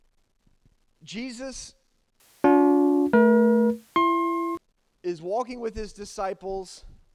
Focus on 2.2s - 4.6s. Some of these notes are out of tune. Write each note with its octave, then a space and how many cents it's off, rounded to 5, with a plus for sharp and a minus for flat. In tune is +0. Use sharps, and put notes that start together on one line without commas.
D4 -40 F4 +45
A3 +0 A#4 +40
E4 +30 C6 +30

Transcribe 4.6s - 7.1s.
is walking with his disciples